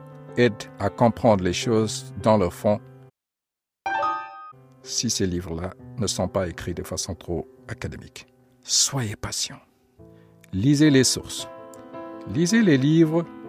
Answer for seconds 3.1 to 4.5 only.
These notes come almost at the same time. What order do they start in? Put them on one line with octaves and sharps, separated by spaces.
G5 G6 A5 D5 D#6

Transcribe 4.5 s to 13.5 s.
si ces livres-là ne sont pas écrits de façon trop académique. Soyez patient. Lisez les sources. Lisez les livres